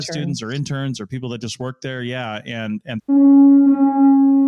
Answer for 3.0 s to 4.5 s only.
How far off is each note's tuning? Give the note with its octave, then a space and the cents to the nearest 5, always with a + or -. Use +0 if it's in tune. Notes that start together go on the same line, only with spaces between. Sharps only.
C#4 +5
C#4 -20